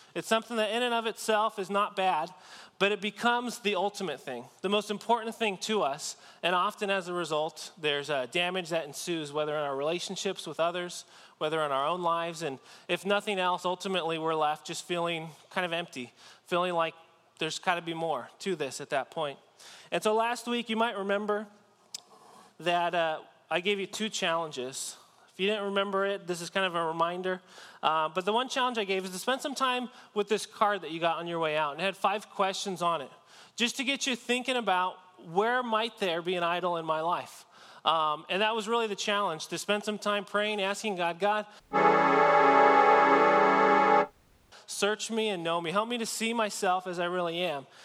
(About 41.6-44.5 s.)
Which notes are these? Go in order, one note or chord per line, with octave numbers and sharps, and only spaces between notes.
E3 G3 C#4 G#4 A4